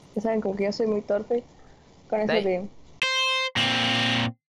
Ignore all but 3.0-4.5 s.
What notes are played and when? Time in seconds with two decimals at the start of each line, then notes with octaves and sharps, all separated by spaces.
3.03 C5
3.56 A#2 C4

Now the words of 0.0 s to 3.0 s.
ya saben, como que yo soy muy torpe con eso de